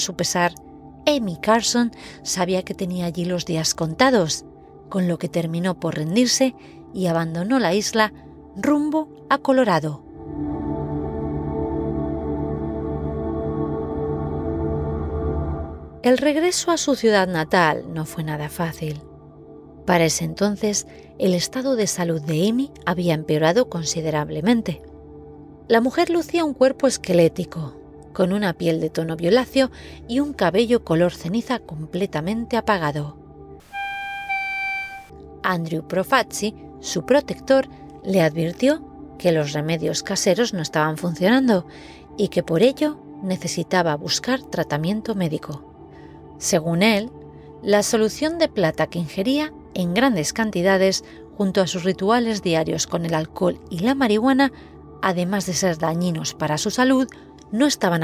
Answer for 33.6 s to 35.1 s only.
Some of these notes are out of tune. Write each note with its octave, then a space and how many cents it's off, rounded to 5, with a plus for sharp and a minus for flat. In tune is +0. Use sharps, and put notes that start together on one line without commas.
G5 +25
G5 -10